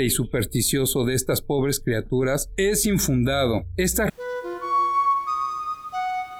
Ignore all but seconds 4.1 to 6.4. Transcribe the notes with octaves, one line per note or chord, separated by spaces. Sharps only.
B4
F4
C#6
D#6
F#5